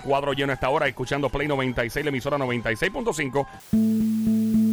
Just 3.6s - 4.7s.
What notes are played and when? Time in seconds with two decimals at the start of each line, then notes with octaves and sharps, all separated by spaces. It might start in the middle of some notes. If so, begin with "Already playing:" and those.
3.73 A3
4.01 A3
4.27 A3
4.54 A3